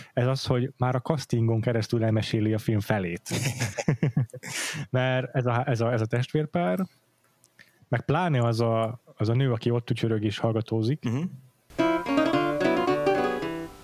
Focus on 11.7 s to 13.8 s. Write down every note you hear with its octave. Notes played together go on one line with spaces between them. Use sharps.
F3 E4
A#3 C#4
D#4
E4
D3 F4
F#3 B3 E4
F4
D3 F#4
G4
F#3 B3
G#4
E3